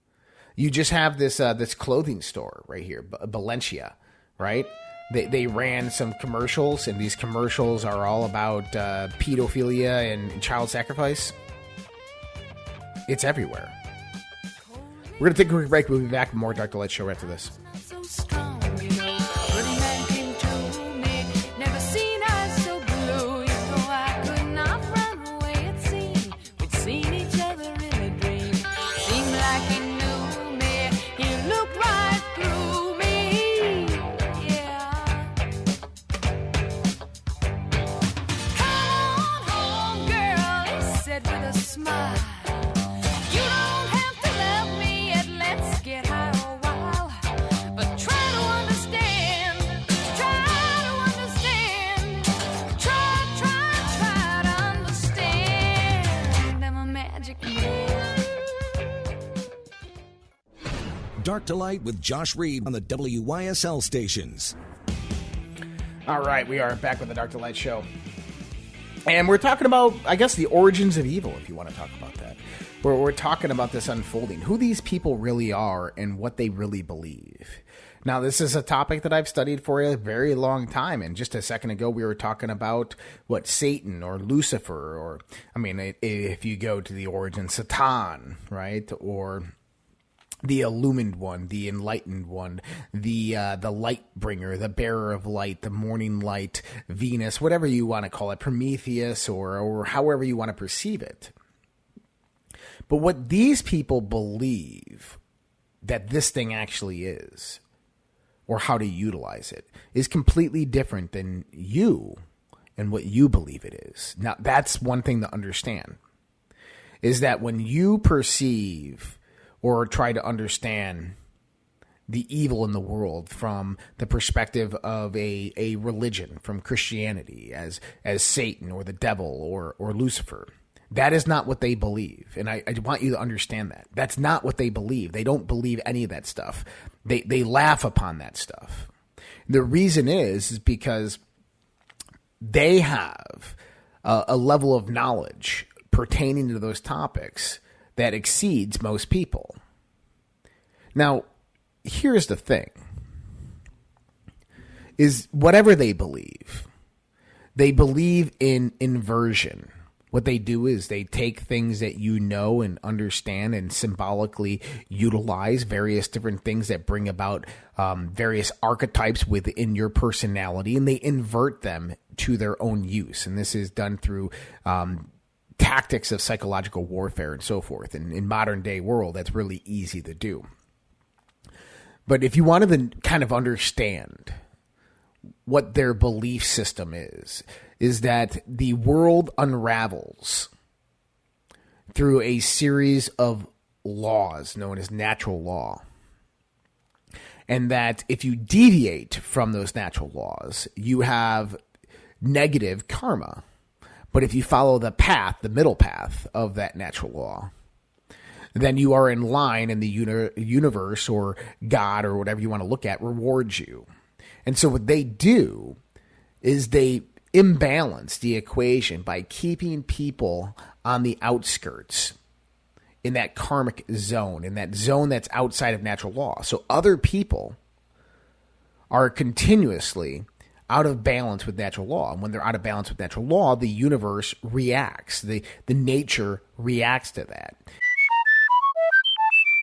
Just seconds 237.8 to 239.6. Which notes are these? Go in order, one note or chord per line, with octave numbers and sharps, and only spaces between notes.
B6
C#7
A#5
A6
B5
C#6
E5
G6
G7
A5
E7
D7